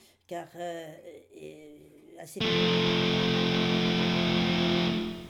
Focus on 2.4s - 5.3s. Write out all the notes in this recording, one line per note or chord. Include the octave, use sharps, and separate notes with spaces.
F3 A3